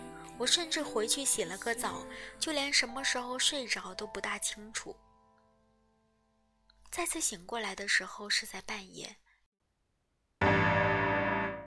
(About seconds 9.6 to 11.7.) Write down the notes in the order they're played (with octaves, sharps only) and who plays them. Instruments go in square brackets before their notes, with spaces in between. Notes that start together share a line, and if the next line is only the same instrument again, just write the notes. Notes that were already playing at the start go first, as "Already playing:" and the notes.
[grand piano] A1 G2